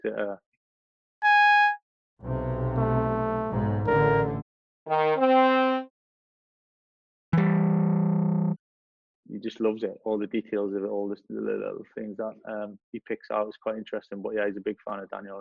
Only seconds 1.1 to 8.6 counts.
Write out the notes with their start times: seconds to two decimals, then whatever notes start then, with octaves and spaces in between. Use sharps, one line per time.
1.24 G#5
2.21 B1 C3
2.78 A3
3.48 B1 G#2
3.86 A1 D3 A#4
4.88 D#3
5.17 C4
7.33 E3 G3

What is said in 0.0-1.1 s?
to. Uh,